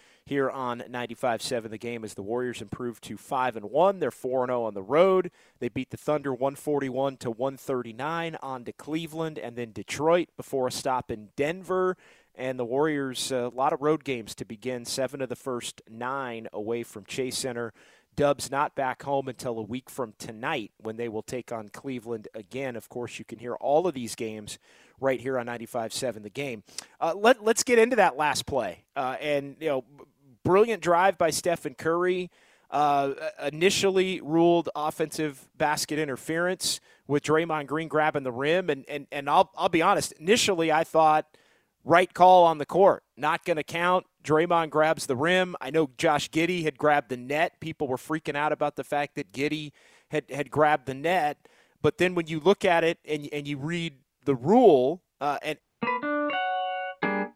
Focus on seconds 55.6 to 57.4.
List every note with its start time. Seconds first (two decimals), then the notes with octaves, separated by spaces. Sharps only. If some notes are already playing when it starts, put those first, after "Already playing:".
55.83 A#3 B4
56.03 D4
56.30 C#5 F#5
57.03 G3 A#3 D4 G#4